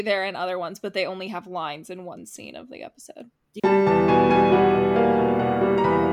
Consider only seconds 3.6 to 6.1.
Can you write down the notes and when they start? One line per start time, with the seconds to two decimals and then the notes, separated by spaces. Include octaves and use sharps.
3.64 G3 A5
3.87 E2 A5
4.08 B2 G#5
4.29 G3 G#5
4.52 G3 F#5
4.74 B2
4.96 A#3 F5
5.18 B2
5.39 B2 F#5
5.61 G3
5.78 A#5
5.84 E2 B5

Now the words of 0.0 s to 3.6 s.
they're in other ones, but they only have lines in one scene of the episode. do